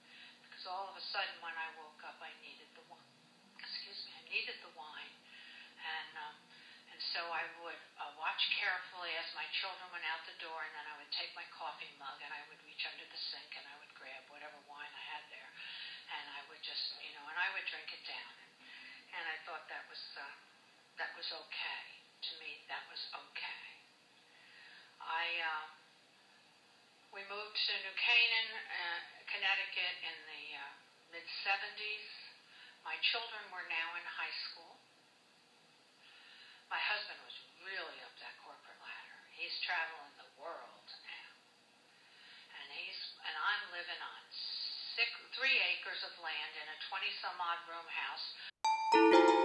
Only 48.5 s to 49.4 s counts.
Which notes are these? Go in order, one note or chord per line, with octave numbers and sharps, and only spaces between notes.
A5
E4 A4 A#5
F4 F#4 C5 G#5 A#5
G#5 A#5